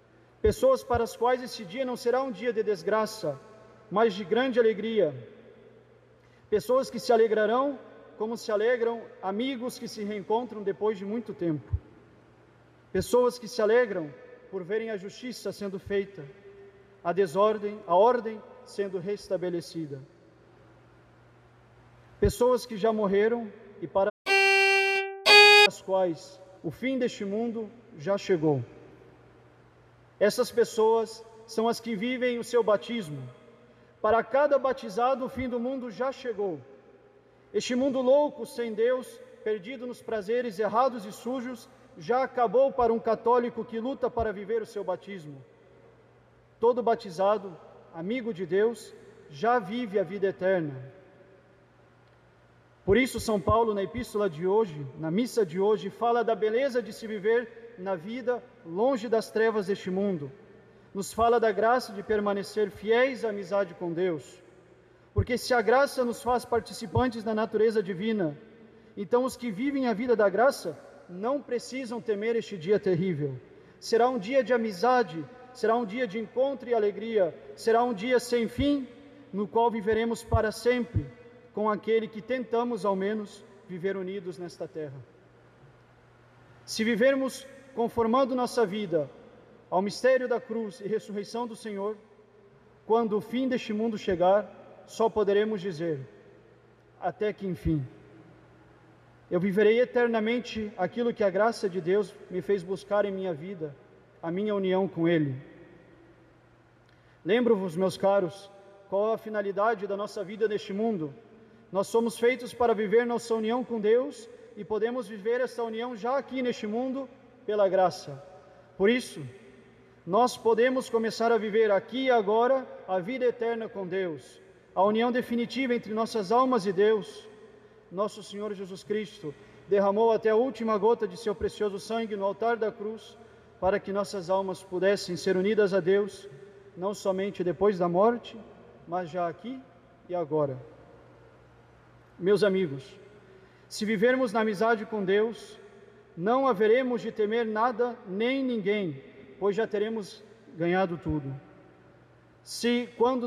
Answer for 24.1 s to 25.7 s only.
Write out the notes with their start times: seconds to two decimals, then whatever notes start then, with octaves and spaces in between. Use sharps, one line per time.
24.27 G4
25.26 G#4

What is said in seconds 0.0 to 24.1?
pessoas para as quais esse dia não será um dia de desgraça, mas de grande alegria. Pessoas que se alegrarão como se alegram amigos que se reencontram depois de muito tempo. Pessoas que se alegram por verem a justiça sendo feita, a desordem, a ordem sendo restabelecida. Pessoas que já morreram e para